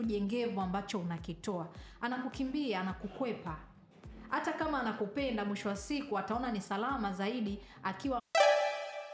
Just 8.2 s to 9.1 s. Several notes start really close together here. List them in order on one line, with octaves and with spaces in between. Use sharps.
E5 G5 D5 G#5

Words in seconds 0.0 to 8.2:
jengevu ambacho unakitoa. Anakukimbia anakukwepa. Hata kama anakupenda mwisho wa siku ataona ni salama zaidi akiwa